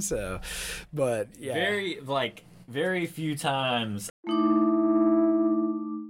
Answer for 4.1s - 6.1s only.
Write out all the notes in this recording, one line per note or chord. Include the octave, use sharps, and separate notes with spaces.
A3 D#4 E4 D6